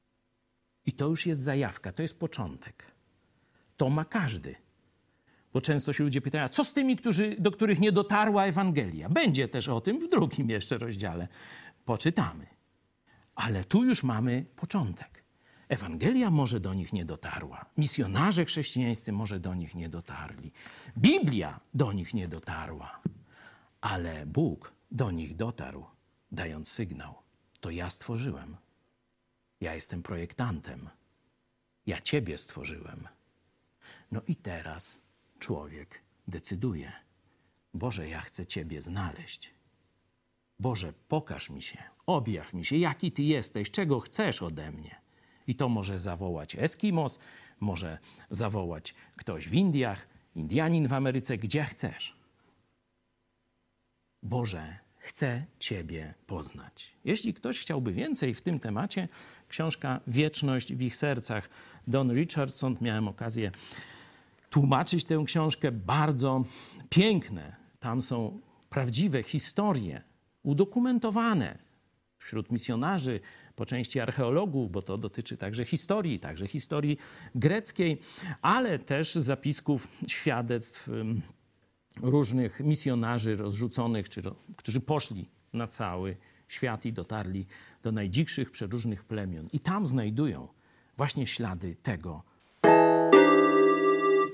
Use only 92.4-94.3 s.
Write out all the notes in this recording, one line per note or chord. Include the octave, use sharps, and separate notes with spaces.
E3 G#4 D#5 A5
D4 D#4 G4 C5